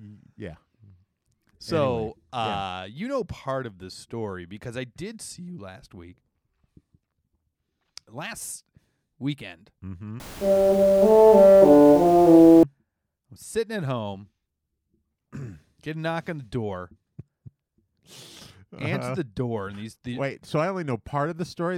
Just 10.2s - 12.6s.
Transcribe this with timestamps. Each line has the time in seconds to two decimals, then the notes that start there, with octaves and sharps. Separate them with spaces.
10.41 G3
10.72 G3
11.03 A3
11.33 G3
11.63 D3
11.95 F3
12.26 E3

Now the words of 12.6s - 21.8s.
I was sitting at home, get a knock on the door, answer the door, and these, these Wait, so I only know part of the story.